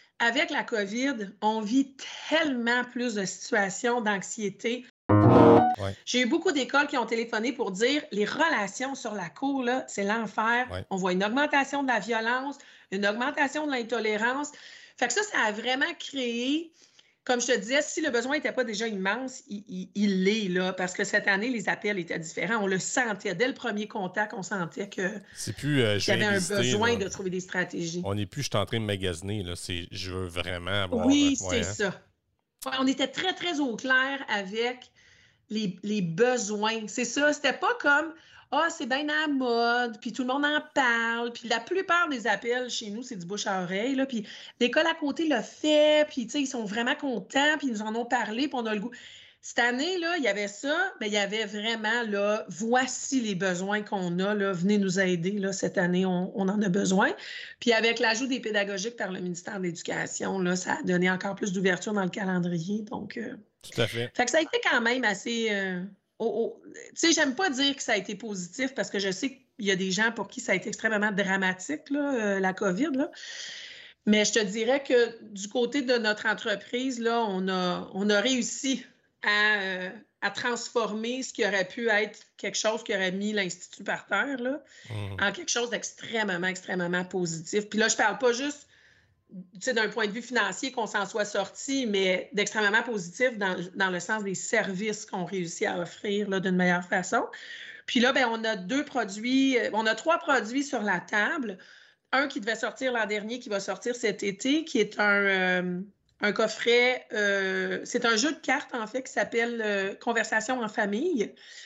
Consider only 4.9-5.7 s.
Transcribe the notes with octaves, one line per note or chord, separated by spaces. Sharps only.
G#2
B1 F#2 A#2
A#3 D#4
F#5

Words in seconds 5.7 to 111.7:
Ouais. J'ai eu beaucoup d'écoles qui ont téléphoné pour dire, les relations sur la cour, là, c'est l'enfer. Ouais. On voit une augmentation de la violence, une augmentation de l'intolérance. Fait que ça, ça a vraiment créé comme je te disais, si le besoin n'était pas déjà immense, il, l'est, là, parce que cette année, les appels étaient différents. On le sentait. Dès le premier contact, on sentait qu'il C'est plus. euh, je y avait un visiter, besoin là. de trouver des stratégies. On n'est plus, je suis en train de magasiner, là. C'est, je veux vraiment avoir. Oui, c'est hein. ça. On était très, très au clair avec les, les besoins. C'est ça. C'était pas comme Ah, c'est bien à la mode, puis tout le monde en parle. Puis la plupart des appels chez nous, c'est du bouche à oreille. Là, puis l'école à côté le fait, puis tu sais, ils sont vraiment contents, puis ils nous en ont parlé, puis on a le goût. Cette année, là, il y avait ça, mais il y avait vraiment, là, voici les besoins qu'on a, là, venez nous aider, là, cette année, on, on en a besoin. Puis avec l'ajout des pédagogiques par le ministère de l'Éducation, là, ça a donné encore plus d'ouverture dans le calendrier. Donc, euh, Tout à fait. fait que ça a été quand même assez. euh, au- au- tu sais, j'aime pas dire que ça a été positif parce que je sais qu'il y a des gens pour qui ça a été extrêmement dramatique, là, euh, la COVID. Là. Mais je te dirais que du côté de notre entreprise, là, on a, on a réussi à, euh, à transformer ce qui aurait pu être quelque chose qui aurait mis l'Institut par terre là, Mhm. en quelque chose d'extrêmement, extrêmement positif. Puis là, je parle pas juste d'un point de vue financier qu'on s'en soit sorti, mais d'extrêmement positif dans, dans le sens des services qu'on réussit à offrir d'une meilleure façon. Puis là, ben, on a deux produits, euh, on a trois produits sur la table. Un qui devait sortir l'an dernier, qui va sortir cet été, qui est un, euh, un coffret, euh, c'est un jeu de cartes en fait qui s'appelle Conversation en famille.